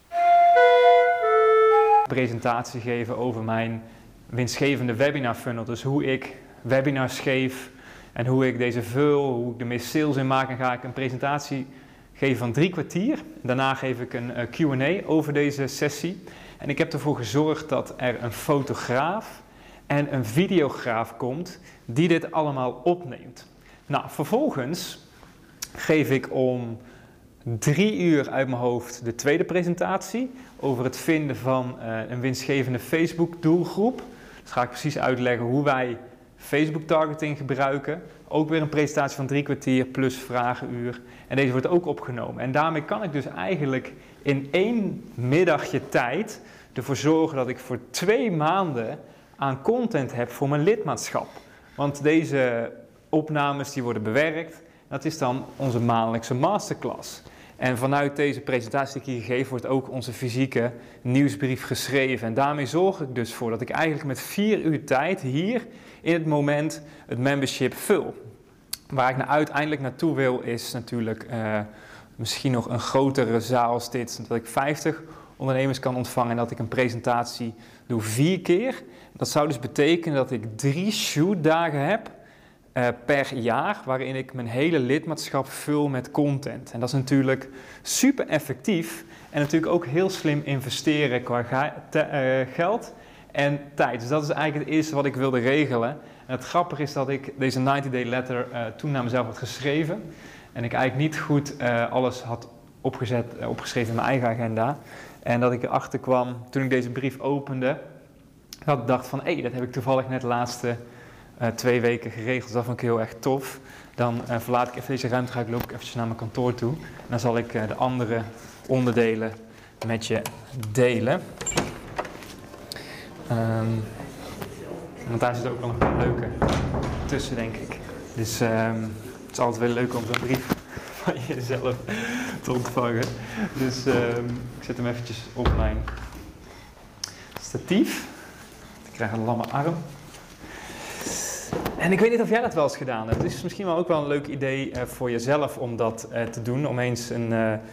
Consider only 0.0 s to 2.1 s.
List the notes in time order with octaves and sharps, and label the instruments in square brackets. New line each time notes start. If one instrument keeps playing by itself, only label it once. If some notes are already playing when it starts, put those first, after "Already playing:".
[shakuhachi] F5
[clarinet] B4
A4
[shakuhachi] G#5